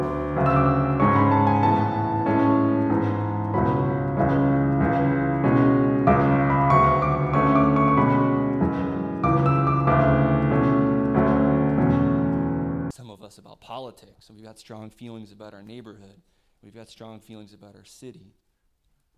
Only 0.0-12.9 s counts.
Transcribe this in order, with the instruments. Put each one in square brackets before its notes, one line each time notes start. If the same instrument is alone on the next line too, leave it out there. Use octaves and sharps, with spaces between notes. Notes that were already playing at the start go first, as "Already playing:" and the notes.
Already playing: [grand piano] D2 D3 F#3 B3 D6
D2 C#3 F#3
E6
D6
E6
G#2 G#3 C#4 C#6
B5
A5
G#5
A2 E3 B3 A5
A2 G#3 C#4 A5
G#2 E3 B3
C#2 B2 F#3 C#4 B5
C#2 C#3 E3 G#3 C#4
C#2 C#3 E3
B2 G#3 C#4
C#2 C#3 G#3 C#4 D6
B5
D2 D3 F#3 B3 C#6
D6
D2 D3 A3 C#4 C#6
D6
C#6
C#6
B2 G#3 C#4 B5
F#2 E3 G#3
C#2 C#3 E3 D6
E6
D6
D2 C#3 E3 A3 D6
B2 A3 C#4
D2 D3 F#3 A3 C#4
E2 B2 A3 C#4